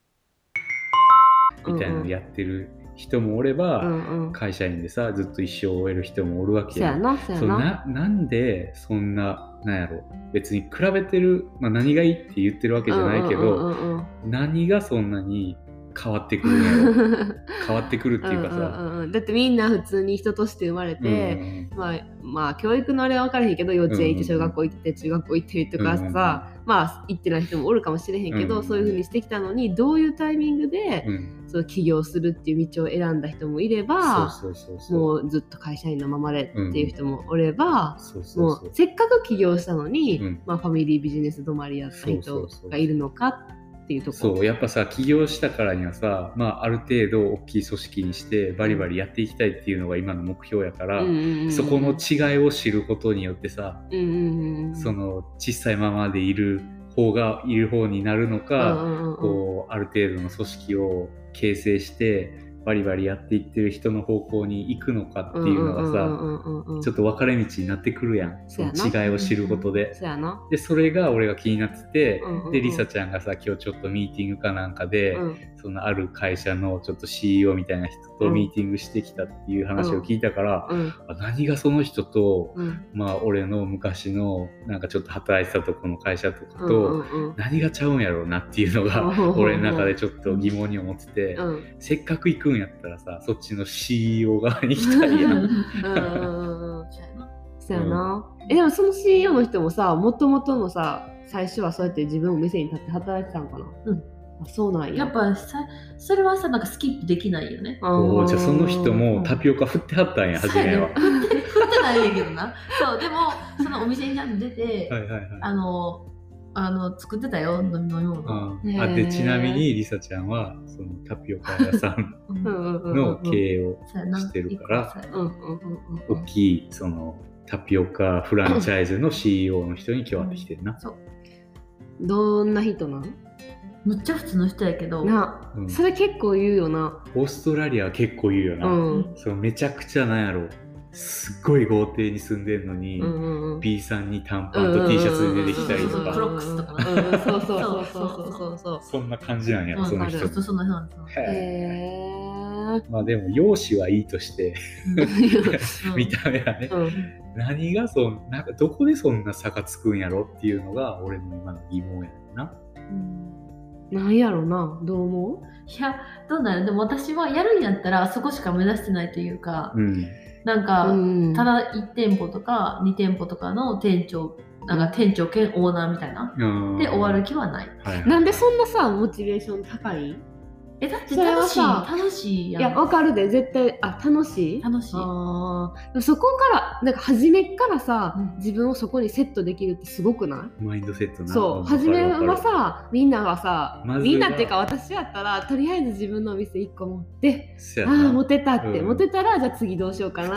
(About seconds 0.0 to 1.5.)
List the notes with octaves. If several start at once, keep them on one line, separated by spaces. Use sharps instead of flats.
C#7
C7
C6
E6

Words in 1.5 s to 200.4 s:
みたいなのやってる人もおれば、うんうん。会社員でさずっと一生終える人もおるわけそうやなそうな。ななんでそんななんやろ。別に比べてる、まあ、何がいいって言ってるわけじゃないけど、何がそんなに変わってくる変わってくるっていうかさ、うんうんうんうん。だってみんな普通に人として生まれて、まあ、まあ教育のあれは分からへんけど幼稚園行って小学校行って中学校行ってとかさ、うんうんうんまあ行ってない人もおるかもしれへんけど、うんうんそういうふうにしてきたのにどういうタイミングで、うん。うんその起業するっていう道を選んだ人もいればもうずっと会社員のままでっていう人もおれば、もそううせっかく起業したのに、うん。まあ、ファミリービジネス止まりやった人がいるのかっていうところ。そうやっぱさ起業したからにはさ、まあ、ある程度大きい組織にしてバリバリやっていきたいっていうのが今の目標やから、うんうんうんそこの違いを知ることによってさ、うんうんうん。その小さいままでいる方がいる方になるのか、うんうんうんうん。こうある程度の組織を形成してバリバリやっていってる人の方向に行くのかっていうのがさ、ちょっとと分かれ道になってくるやん。その違いを知ることで。そ。でそれが俺が気になってて、うんうんうんでリサちゃんがさ今日ちょっとミーティングかなんかで、うん。そのある会社のちょっと CEO みたいな人とミーティングしてきたっていう話を聞いたから、うん。あ何がその人と、うん。まあ俺の昔のなんかちょっと働いてたとこの会社とかうんと、うん。何がちゃうんやろうなっていうのが、うん。俺の中でちょっと疑問に思ってて、うん。せっかく行くんやったらさそっちの CEO 側に行きたいやん。うな。えでもその CEO の人もさ、もともとのさ、最初はそうやって自分を店に立って働いてたんかな？うんあそうなんや。やっぱさそれはさなんかスキップできないよね。おーじゃあその人もタピオカ振ってはったんや初めは。振って振ってないねんけどな。そうでもそのお店にちゃんと出て、はいはいはい。あのあの作ってたよ飲み物。うんあでちなみにリサちゃんはそのタピオカ屋さんうんうんうんうんうんの経営をしてるから 大きいそのタピオカフランチャイズの CEO の人に今日会ってきてるな。そうどんな人なの？むっちゃ普通の人やけど。な、うんそれ結構言うよな。オーストラリアは結構言うよな。うん。そのめちゃくちゃなんやろすっごい豪邸に住んでんのに、うんうんうん。B さんに短パンと T シャツで出てきたりとそうそうクロかックスとかなうんうんそうそうそうそうそうそう。そんな感じなんや、うんその人。そうそうそんなそう。なんですよへへえー。まあでも容姿はいいとしてうん。見た目はね、うん。何がそんなんかどこでそんな差がつくんやろっていうのが俺の今の疑問やな。なんやろな。どう思いやどうなる？でも私はやるんやったらそこしか目指してないというか、うん。うなんか、うんただ1店舗とか2店舗とかの店長 なんか店長兼オーナーみたいな。うん。で終わる気はない。なんでそんなさモチベーション高い？んえだってそれは楽しいさ楽しいやん。いやわかるで。絶対あ楽しい？楽しい。あそこからなんか初めっからさ、うん。自分をそこにセットできるってすごくない？マインドセットな。そう。初めはさみんなはさ、まずは。みんなっていうか私やったらとりあえず自分のお店1個持ってああモテたって、うん。モテたらじゃあ次どうしようかな。